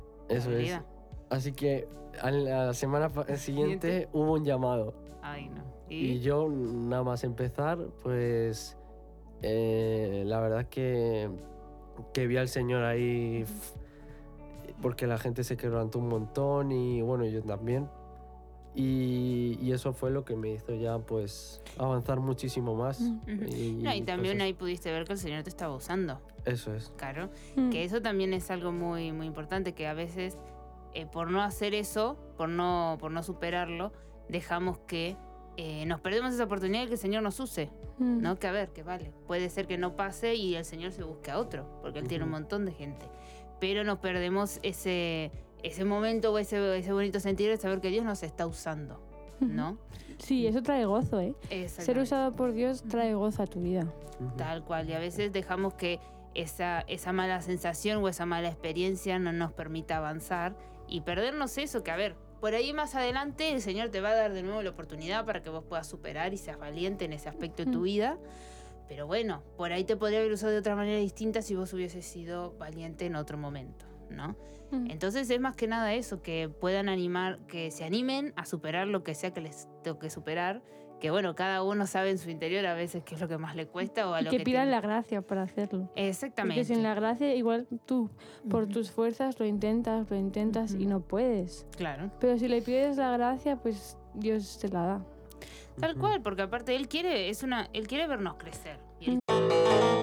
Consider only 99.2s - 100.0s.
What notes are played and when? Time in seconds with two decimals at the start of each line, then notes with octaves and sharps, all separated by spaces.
99.29 A1 A3
99.50 E3
99.66 A3
99.70 A2 G#3
99.82 A#3